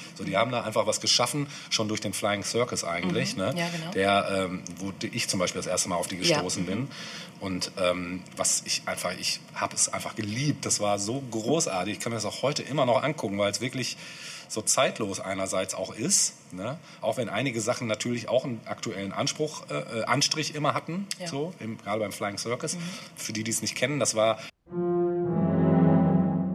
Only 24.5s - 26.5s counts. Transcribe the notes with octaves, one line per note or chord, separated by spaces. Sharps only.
F3
F#2 E3 F#3 G#3 C4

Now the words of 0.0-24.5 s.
So, die haben da einfach was geschaffen, schon durch den Flying Circus eigentlich, ne? Mhm. Ja, genau. Der, ähm, wo ich zum Beispiel das erste Mal auf die Ja. gestoßen bin. Und ähm, was ich einfach, ich habe es einfach geliebt. Das war so großartig. Ich kann mir das auch heute immer noch angucken, weil es wirklich so zeitlos einerseits auch ist. Ne? Auch wenn einige Sachen natürlich auch einen aktuellen Anspruch, äh, äh, Anstrich immer hatten, Ja. Mhm. so, im, gerade beim Flying Circus. Für die, die es nicht kennen, das war